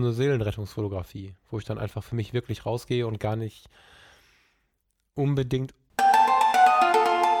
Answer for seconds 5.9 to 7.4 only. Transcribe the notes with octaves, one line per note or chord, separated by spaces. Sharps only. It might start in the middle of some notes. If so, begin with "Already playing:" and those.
G5
A5
C5
A5
F#5
D#5
F4
A4
F4
A5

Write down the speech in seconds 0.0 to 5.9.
eine Seelenrettungsfotografie, wo ich dann einfach für mich wirklich rausgehe und gar nicht unbedingt